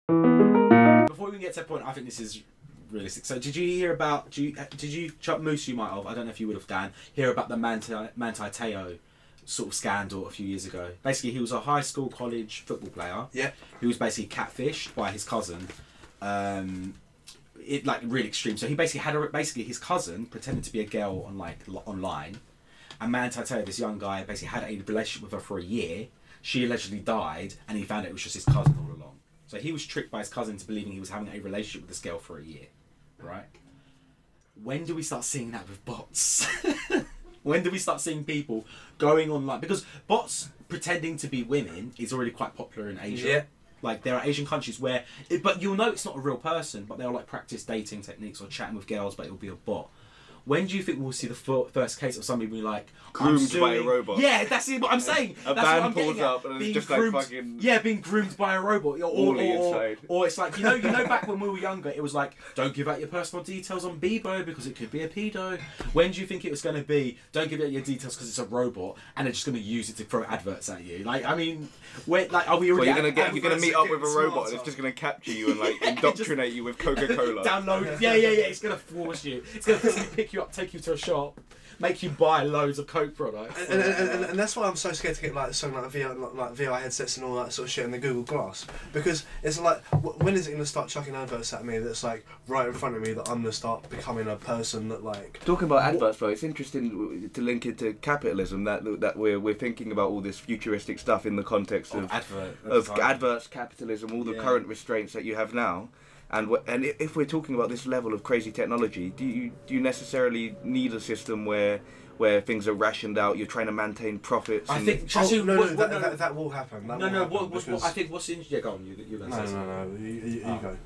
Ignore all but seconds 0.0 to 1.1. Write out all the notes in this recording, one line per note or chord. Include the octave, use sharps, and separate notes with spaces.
E3
B3
G#3
A#4
A#2
D#4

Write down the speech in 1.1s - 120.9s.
Before we even get to that point, I think this is realistic. So, did you hear about? Do you, did you Chuck Moose? You might have. I don't know if you would have, Dan. Hear about the Manti Manti Te'o sort of scandal a few years ago. Basically, he was a high school, college football player. Yeah. Who was basically catfished by his cousin. Um, it like really extreme. So he basically had a, basically his cousin pretended to be a girl on like online, and tell you, this young guy, basically had a relationship with her for a year. She allegedly died, and he found out it was just his cousin all along. So he was tricked by his cousin to believing he was having a relationship with this girl for a year, right? When do we start seeing that with bots? when do we start seeing people going online? Because bots pretending to be women is already quite popular in Asia. Yeah. Like there are Asian countries where, it, but you'll know it's not a real person, but they'll like practice dating techniques or chatting with girls, but it'll be a bot. When do you think we'll see the fir- first case of somebody being like I'm Groomed by a robot. Yeah, that's what I'm saying. A that's van what I'm pulls getting at. up and it's Being just like groomed- fucking- yeah, being groomed by a robot. Or, or, or, or it's like you know, you know, back when we were younger, it was like don't give out your personal details on Bebo because it could be a pedo. When do you think it was going to be don't give out your details because it's a robot and they're just going to use it to throw adverts at you? Like, I mean, where like are we Well, already? you're gonna get you're gonna meet up with a getting robot and it's just gonna capture you and like indoctrinate you with Coca Cola. download. Yeah, yeah, yeah. It's gonna force you. It's gonna pick you up, take you to a shop, make you buy loads of Coke products. and, and, and, and, and that's why I'm so scared to get like something like VR, like, like VR headsets and all that sort of shit and the Google Glass because it's like wh- when is it going to start chucking adverts at me that's like right in front of me that I'm going to start becoming a person that like Talking about adverts, though, it's interesting to link it to capitalism that that we're we're thinking about all this futuristic stuff in the context Of of advert- of adverts, capitalism, all the Yeah. current restraints that you have now. And wh- and if we're talking about this level of crazy technology, do you do you necessarily need a system where where where things are rationed out. You're trying to maintain profits. I think Oh, no, no, what- what- that, no, that, that will happen. That no, will no. happen What, what's, what, I think what's in, yeah, go on. You, you're going to No, say no, something. no, no. You, you, you go.